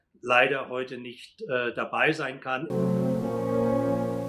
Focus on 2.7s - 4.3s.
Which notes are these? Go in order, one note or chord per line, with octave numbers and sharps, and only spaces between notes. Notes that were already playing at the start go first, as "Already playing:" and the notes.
Already playing: C3 F#3 A3 C4
A#2 F3 A#3 C#4